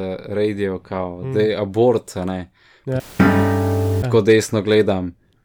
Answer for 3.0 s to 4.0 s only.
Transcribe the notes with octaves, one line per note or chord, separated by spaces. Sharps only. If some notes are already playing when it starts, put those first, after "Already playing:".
G2 G3 A3 C#4 D#4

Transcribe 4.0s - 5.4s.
Tako desno gledam,